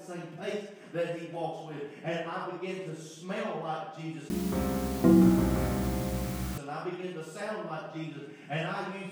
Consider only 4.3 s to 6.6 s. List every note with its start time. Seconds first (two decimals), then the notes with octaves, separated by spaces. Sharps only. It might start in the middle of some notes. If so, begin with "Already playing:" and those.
Already playing: C#2 C#3 F#3 A3 D4 F4
4.52 C2 C3
5.04 A#2 F#3 B3 E4
5.21 B1 B2
5.38 C2 C3
5.55 C2 C3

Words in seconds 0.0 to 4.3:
same pace that he walks with, and I begin to smell like Jesus,